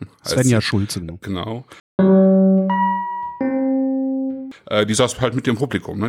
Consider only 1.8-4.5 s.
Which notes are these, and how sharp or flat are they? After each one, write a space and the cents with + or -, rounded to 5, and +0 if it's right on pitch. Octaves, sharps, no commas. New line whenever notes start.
G3 -45
B5 -45
C4 +25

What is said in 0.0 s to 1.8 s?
Svenja Schulze, genau. Genau.